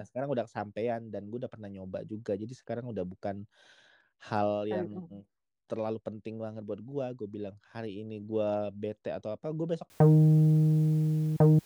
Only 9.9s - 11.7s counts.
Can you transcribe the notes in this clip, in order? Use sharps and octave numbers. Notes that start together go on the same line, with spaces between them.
D#3
D#3